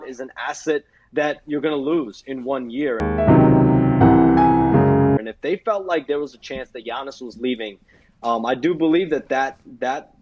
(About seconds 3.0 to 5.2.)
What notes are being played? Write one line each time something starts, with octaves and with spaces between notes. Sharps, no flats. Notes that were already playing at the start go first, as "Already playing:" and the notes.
Already playing: D#2 D#3 G#3
E5
C#2 C3 D#3 F#3 D#5
C2 C3 E3 F#5
G#5
F#2 C#3 G#3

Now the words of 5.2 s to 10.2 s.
And if they felt like there was a chance that Giannis was leaving, Um, I do believe that, that that